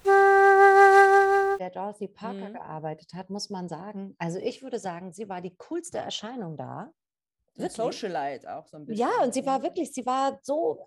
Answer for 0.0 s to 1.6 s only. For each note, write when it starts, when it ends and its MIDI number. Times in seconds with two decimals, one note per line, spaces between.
0.05 1.54 67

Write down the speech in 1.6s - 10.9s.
der Dorothy Parker mhm. gearbeitet hat, muss man sagen, also ich würde sagen, sie war die coolste Erscheinung da. Wirklich? Socialite auch so ein bisschen. Ja, und sie war mhm. wirklich, sie war so,